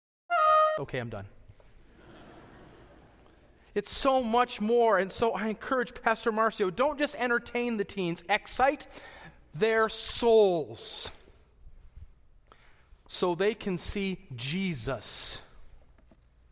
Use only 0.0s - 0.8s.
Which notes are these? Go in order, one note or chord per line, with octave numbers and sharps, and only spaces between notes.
F5
D#5